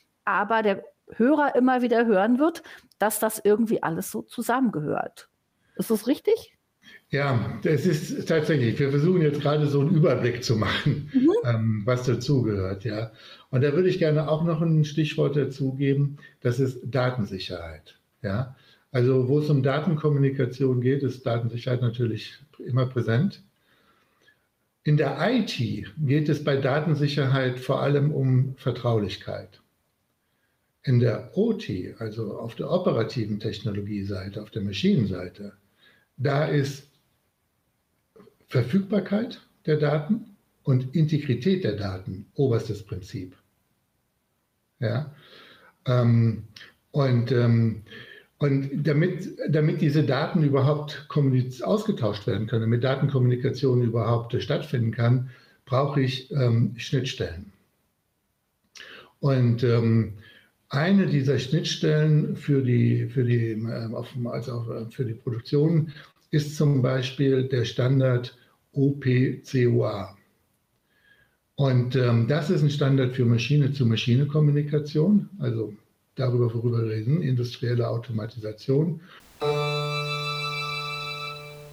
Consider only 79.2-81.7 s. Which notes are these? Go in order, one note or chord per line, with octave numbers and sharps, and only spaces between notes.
D3 D6 E6